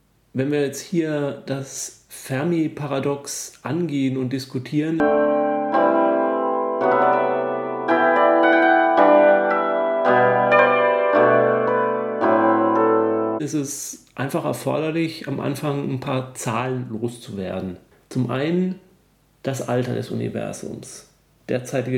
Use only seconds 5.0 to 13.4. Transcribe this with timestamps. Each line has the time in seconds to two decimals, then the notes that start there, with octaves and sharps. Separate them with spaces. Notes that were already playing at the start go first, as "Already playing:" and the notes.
Already playing: D3 A3 C4 G5
5.72 E3 G3 C4 E4
6.81 C3 F#3 B3 F#5
6.91 E5
7.02 D5
7.13 E5
7.88 E3 B3 E4 G5
8.16 D5
8.43 F#5
8.53 G5
8.62 F#5
8.97 E3 G3 D4
9.50 E5
10.05 B2 G3 B3
10.51 D5
10.59 C5
11.13 B2 A3 D4
11.67 B4
12.21 A2 F#3 C4 E4
12.75 A4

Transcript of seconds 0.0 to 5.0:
wenn wir jetzt hier das Fermi-Paradox angehen und diskutieren,